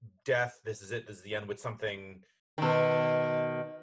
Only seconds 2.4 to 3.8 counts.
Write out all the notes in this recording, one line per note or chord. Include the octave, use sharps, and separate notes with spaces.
B2 D#3